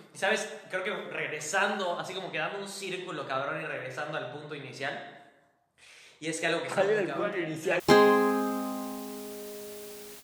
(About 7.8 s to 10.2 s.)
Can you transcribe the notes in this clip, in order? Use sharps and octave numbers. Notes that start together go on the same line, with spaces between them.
G#3 C4 G#4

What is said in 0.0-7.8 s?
Y sabes, creo que regresando, así como quedando un círculo cabrón y regresando al punto inicial. Y es que algo que está ¿Cuál era muy cabrón- punto inicial?